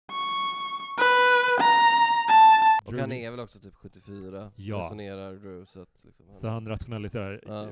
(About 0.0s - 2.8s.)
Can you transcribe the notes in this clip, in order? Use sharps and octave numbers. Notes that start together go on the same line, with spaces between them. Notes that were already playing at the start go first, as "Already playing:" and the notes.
C#6
B4
A#5
A5